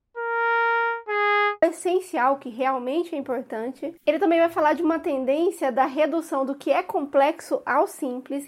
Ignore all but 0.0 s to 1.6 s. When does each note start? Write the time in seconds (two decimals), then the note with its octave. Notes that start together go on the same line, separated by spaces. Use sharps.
0.17 A#4
1.09 G#4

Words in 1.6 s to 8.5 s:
essencial, que realmente é importante. Ele também vai falar de uma tendência da redução do que é complexo ao simples.